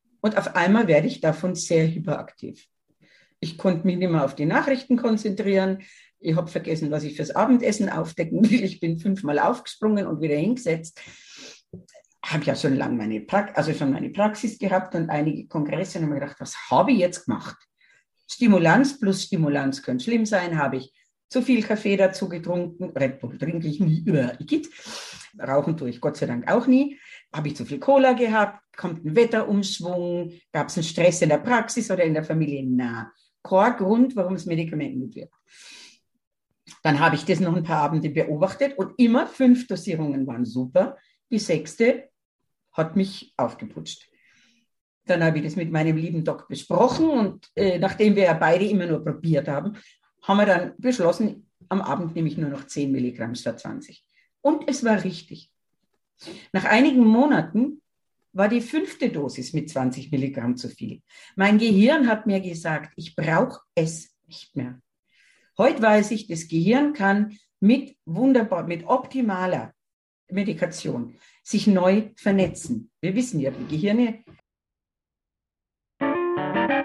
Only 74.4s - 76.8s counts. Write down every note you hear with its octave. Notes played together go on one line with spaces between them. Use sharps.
C#4 E4 A4 D5
F4
D3 F#3
G3 A#3 E4 D5 A#5
C#4 D#4 C#5 D#5 G5 G#5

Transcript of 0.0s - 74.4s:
und auf einmal werde ich davon sehr hyperaktiv. Ich konnte mich nicht mehr auf die Nachrichten konzentrieren. Ich habe vergessen, was ich fürs Abendessen aufdecken will. Ich bin fünfmal aufgesprungen und wieder hingesetzt. Habe ja schon lange meine, pra also schon meine Praxis gehabt und einige Kongresse und habe mir gedacht, was habe ich jetzt gemacht? Stimulanz plus Stimulanz könnte schlimm sein. Habe ich zu viel Kaffee dazu getrunken? Red Bull trinke ich nie über Igitt. Rauchen tue ich Gott sei Dank auch nie. Habe ich zu viel Cola gehabt? Kommt ein Wetterumschwung? Gab es einen Stress in der Praxis oder in der Familie? Na, kein Grund, warum das Medikament nicht wirkt. Dann habe ich das noch ein paar Abende beobachtet und immer fünf Dosierungen waren super. Die sechste hat mich aufgeputscht. Dann habe ich das mit meinem lieben Doc besprochen und äh, nachdem wir ja beide immer nur probiert haben, haben wir dann beschlossen, am Abend nehme ich nur noch 10 Milligramm statt 20. Und es war richtig. Nach einigen Monaten war die fünfte Dosis mit 20 Milligramm zu viel. Mein Gehirn hat mir gesagt, ich brauche es nicht mehr. Heute weiß ich, das Gehirn kann mit wunderbar, mit optimaler Medikation sich neu vernetzen. Wir wissen ja, die Gehirne